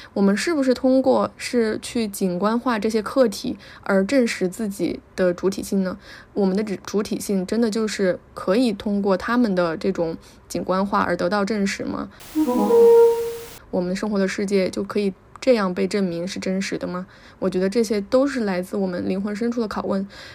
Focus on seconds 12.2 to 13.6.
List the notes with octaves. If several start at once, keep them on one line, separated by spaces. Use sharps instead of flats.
D#4
B3
G#3
A#4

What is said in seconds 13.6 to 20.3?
我们生活的世界就可以这样被证明是真实的吗？我觉得这些都是来自我们灵魂深处的拷问，